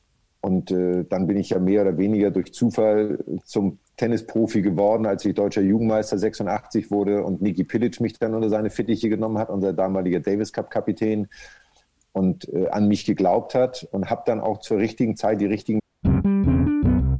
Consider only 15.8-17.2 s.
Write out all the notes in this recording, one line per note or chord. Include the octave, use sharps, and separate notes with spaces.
D#1 C#2 F#2 C3
G3
E1 E2 C#3 C4
D4
B1 F#2 F#3 B3
C2